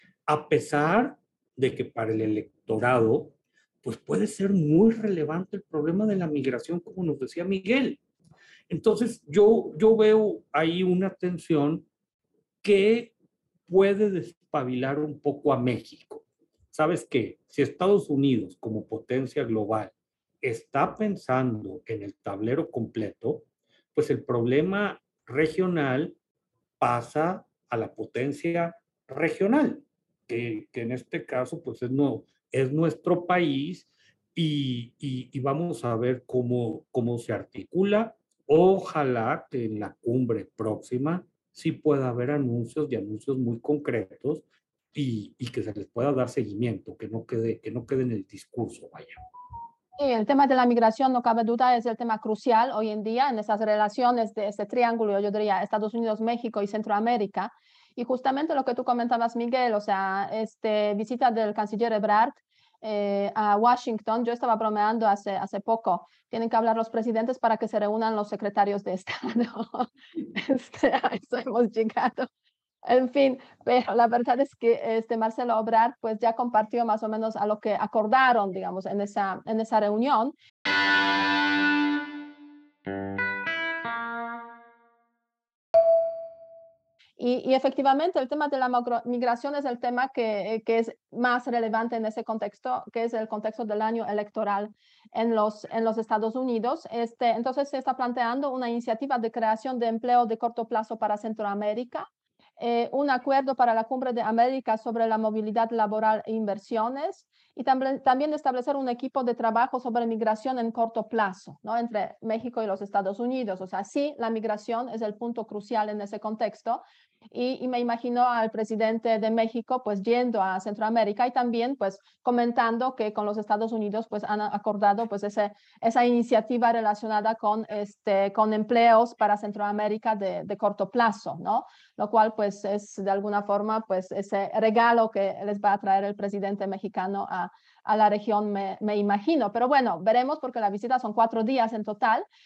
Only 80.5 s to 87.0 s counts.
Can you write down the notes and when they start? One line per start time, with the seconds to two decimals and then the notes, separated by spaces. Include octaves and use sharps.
80.66 D4 B4
82.87 G2
83.18 B4
83.47 E4
83.85 A#3
85.74 E5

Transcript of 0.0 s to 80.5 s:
a pesar de que para el electorado, pues puede ser muy relevante el problema de la migración, como nos decía Miguel. Entonces, yo, yo veo ahí una tensión que puede despabilar un poco a México sabes que si Estados Unidos como potencia global está pensando en el tablero completo, pues el problema regional pasa a la potencia regional, que, en este caso pues es, no, es nuestro país y, y, y, vamos a ver cómo, cómo se articula. Ojalá que en la cumbre próxima sí pueda haber anuncios y anuncios muy concretos y, y, que se les pueda dar seguimiento, que no quede, que no quede en el discurso, vaya. Y el tema de la migración, no cabe duda, es el tema crucial hoy en día en esas relaciones de ese triángulo, yo diría, Estados Unidos, México y Centroamérica. Y justamente lo que tú comentabas, Miguel, o sea, este, visita del canciller Ebrard eh, a Washington, yo estaba bromeando hace, hace poco, tienen que hablar los presidentes para que se reúnan los secretarios de Estado. este, a eso hemos llegado. En fin, pero la verdad es que este Marcelo Obrar pues ya compartió más o menos a lo que acordaron, digamos, en esa, en esa reunión.